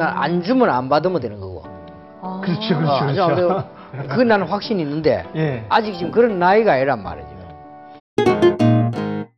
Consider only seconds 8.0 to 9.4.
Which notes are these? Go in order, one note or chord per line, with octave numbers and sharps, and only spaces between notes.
G#4
F2 D#3 G#3 F#4
F4
A#2 G#3 D#4
G#2 D#3 G#3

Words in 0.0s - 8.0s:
난안 주면 안 받으면 되는 거고. 아. 그렇죠, 그렇죠, 어, 그렇죠. 그래서 그건 나는 확신이 있는데 예. 아직 지금 그런 나이가 아니란 말이죠.